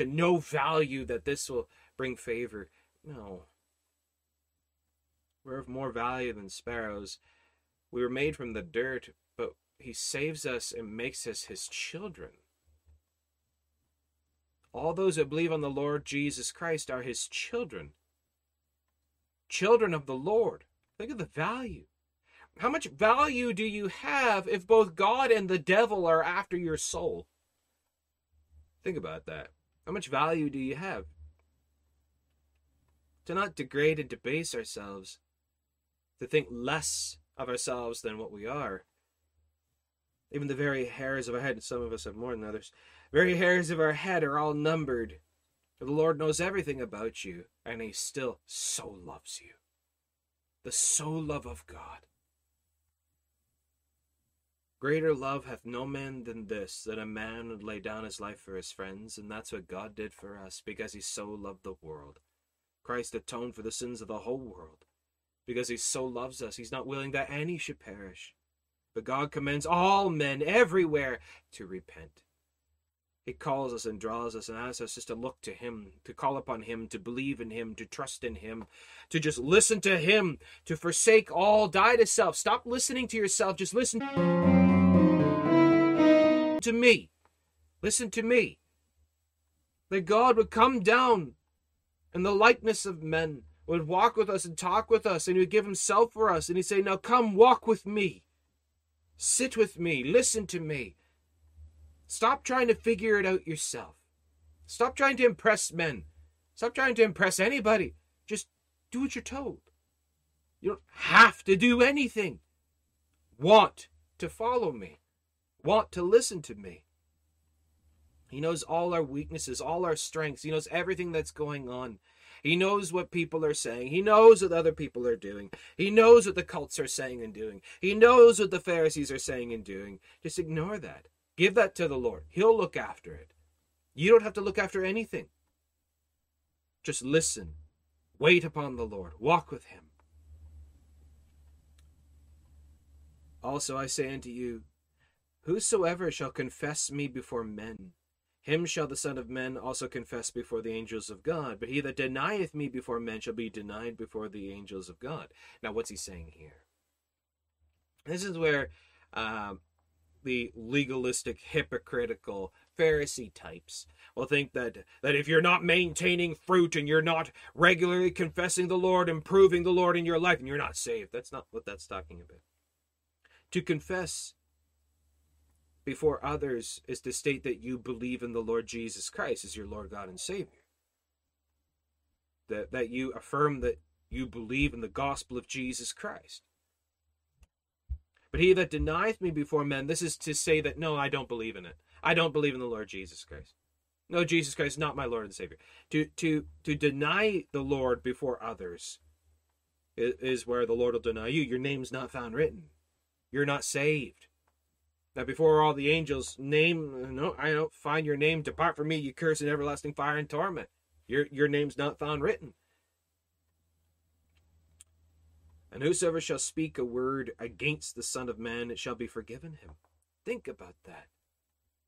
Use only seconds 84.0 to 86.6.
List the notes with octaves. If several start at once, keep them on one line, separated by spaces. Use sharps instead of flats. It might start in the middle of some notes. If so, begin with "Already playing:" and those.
Already playing: C#4
F3
F#2 C4
F#2
F3 D#4
D3
B3 E4
B3
B3 D#4
B3